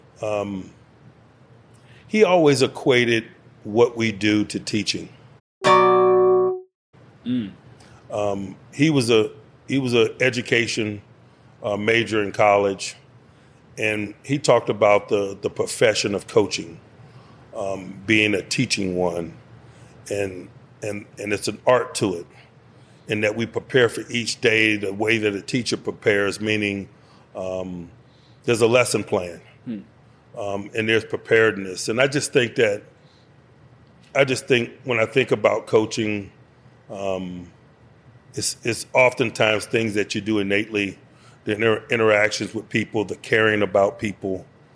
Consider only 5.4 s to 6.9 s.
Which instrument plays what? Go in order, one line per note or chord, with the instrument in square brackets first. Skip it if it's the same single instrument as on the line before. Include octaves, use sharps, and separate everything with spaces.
[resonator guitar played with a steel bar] B2 F#3 D5 [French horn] F#4